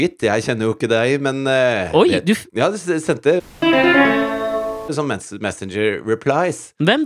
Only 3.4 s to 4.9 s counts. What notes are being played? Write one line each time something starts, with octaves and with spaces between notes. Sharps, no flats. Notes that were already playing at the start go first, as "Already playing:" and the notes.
E4
C4
F4
C#4
A3